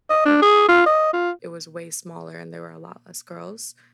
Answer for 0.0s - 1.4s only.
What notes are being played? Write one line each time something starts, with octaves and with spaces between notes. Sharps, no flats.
D#5
D4
G#4
F4
D#5
F4